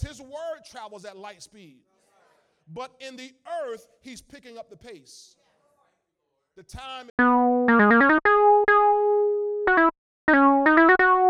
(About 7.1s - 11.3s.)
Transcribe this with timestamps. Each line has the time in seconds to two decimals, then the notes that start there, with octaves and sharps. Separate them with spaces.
7.19 B3
7.68 A#3
7.79 G#3
7.91 A#3
8.01 C#4
8.09 D#4
8.25 G#4
8.68 G#4
9.67 F#4
9.77 E4
10.28 D#4
10.33 C#4
10.66 D#4
10.77 E4
10.89 F#4
10.99 F#4